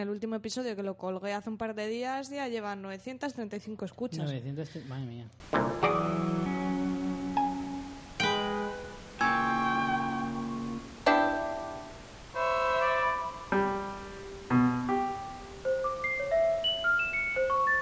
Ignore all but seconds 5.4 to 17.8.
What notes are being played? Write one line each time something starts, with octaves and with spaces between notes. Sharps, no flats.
C2 A#2 D3
E3 F#3 F#4 G#4 D5 D#6
C#4
G#5
G#3 B4 G5
A#2 C#3 A#3 G5 G#5 C#6 E6 G#6
B3 D4 E4 G4
C5 C#5 E5 B5
D5
G3
B2
G4
C5
D6
C7
C#5
E5
F#7
F6
E7
C#7
C5
C#6
A6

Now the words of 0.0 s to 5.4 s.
El último episodio que lo colgué hace un par de días ya lleva 935 escuchas. 900, madre mía.